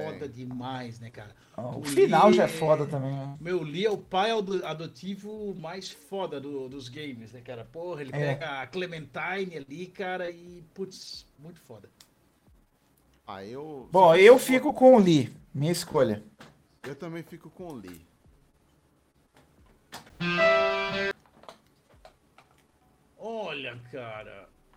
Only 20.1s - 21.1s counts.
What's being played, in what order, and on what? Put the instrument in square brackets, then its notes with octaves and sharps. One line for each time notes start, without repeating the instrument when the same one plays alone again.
[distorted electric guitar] F3
[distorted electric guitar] G3 [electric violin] E5
[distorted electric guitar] G3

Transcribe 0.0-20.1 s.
foda demais, né, cara? Ó, O Lee final já é foda também, né? Meu Lee é o pai ado- adotivo mais foda do- dos games, né, cara? Porra, ele É. pega a Clementine ali, cara, e putz, muito foda. Ah, eu. Bom, eu fico com o Lee. Minha escolha. Eu também fico com o Lee.